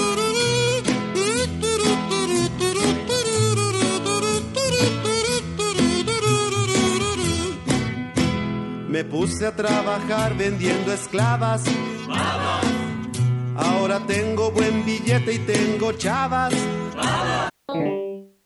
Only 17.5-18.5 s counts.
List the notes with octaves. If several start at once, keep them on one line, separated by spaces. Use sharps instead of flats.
C#4
E3
D3
G3